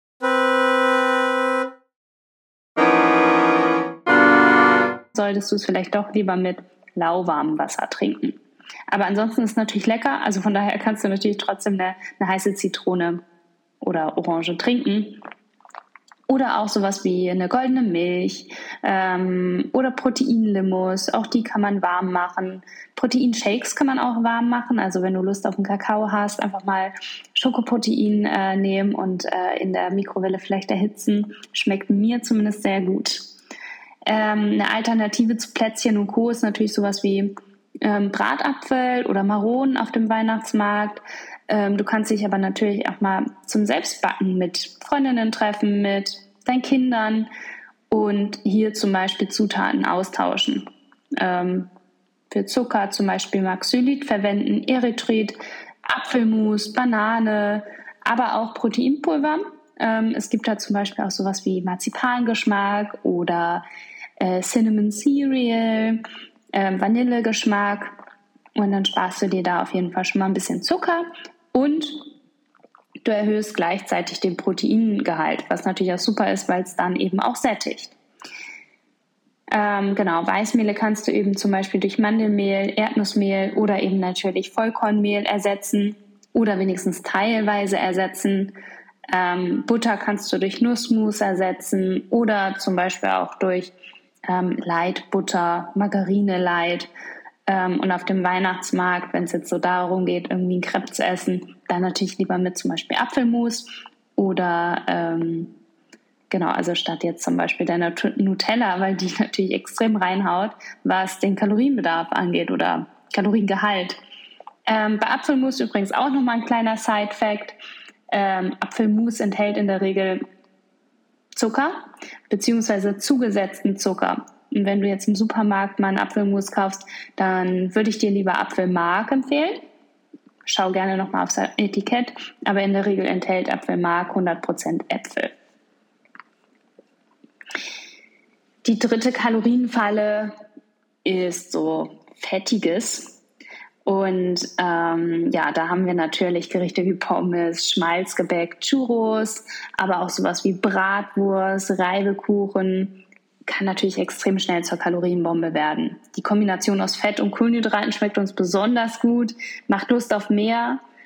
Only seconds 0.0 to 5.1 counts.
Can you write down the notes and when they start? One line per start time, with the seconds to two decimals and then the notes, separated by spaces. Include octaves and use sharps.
0.22 C4 B4
2.77 E3 F3 A#3 B3 C#4 D#4
4.07 G2 B2 D3 A#3 D4 F4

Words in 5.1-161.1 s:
solltest du es vielleicht doch lieber mit lauwarmem Wasser trinken. Aber ansonsten ist es natürlich lecker, also von daher kannst du natürlich trotzdem eine, eine heiße Zitrone oder Orange trinken. Oder auch sowas wie eine goldene Milch ähm, oder Proteinlimos. Auch die kann man warm machen. Proteinshakes kann man auch warm machen. Also wenn du Lust auf einen Kakao hast, einfach mal Schokoprotein äh, nehmen und äh, in der Mikrowelle vielleicht erhitzen. Schmeckt mir zumindest sehr gut. Ähm, eine Alternative zu Plätzchen und Co. ist natürlich sowas wie ähm, Bratapfel oder Maronen auf dem Weihnachtsmarkt. Ähm, du kannst dich aber natürlich auch mal zum Selbstbacken mit Freundinnen treffen, mit deinen Kindern und hier zum Beispiel Zutaten austauschen. Ähm, für Zucker zum Beispiel Maxylit verwenden, Erythrit, Apfelmus, Banane, aber auch Proteinpulver. Ähm, es gibt da zum Beispiel auch sowas wie Marzipangeschmack oder äh, Cinnamon Cereal, äh, Vanillegeschmack. Und dann sparst du dir da auf jeden Fall schon mal ein bisschen Zucker und du erhöhst gleichzeitig den Proteingehalt, was natürlich auch super ist, weil es dann eben auch sättigt. Ähm, genau, Weißmehle kannst du eben zum Beispiel durch Mandelmehl, Erdnussmehl oder eben natürlich Vollkornmehl ersetzen oder wenigstens teilweise ersetzen. Ähm, Butter kannst du durch Nussmus ersetzen oder zum Beispiel auch durch ähm, Leitbutter, Margarine Light. Ähm, und auf dem Weihnachtsmarkt, wenn es jetzt so darum geht, irgendwie ein Crepe zu essen, dann natürlich lieber mit zum Beispiel Apfelmus oder ähm, genau, also statt jetzt zum Beispiel der Nutella, weil die natürlich extrem reinhaut, was den Kalorienbedarf angeht oder Kaloriengehalt. Ähm, bei Apfelmus übrigens auch nochmal ein kleiner Side-Fact. Ähm, Apfelmus enthält in der Regel Zucker beziehungsweise zugesetzten Zucker. Und wenn du jetzt im Supermarkt mal einen Apfelmus kaufst, dann würde ich dir lieber Apfelmark empfehlen. Schau gerne nochmal aufs Etikett, aber in der Regel enthält Apfelmark 100% Äpfel. Die dritte Kalorienfalle ist so fettiges. Und ähm, ja, da haben wir natürlich Gerichte wie Pommes, Schmalzgebäck, Churros, aber auch sowas wie Bratwurst, Reibekuchen. Kann natürlich extrem schnell zur Kalorienbombe werden. Die Kombination aus Fett und Kohlenhydraten schmeckt uns besonders gut, macht Lust auf mehr.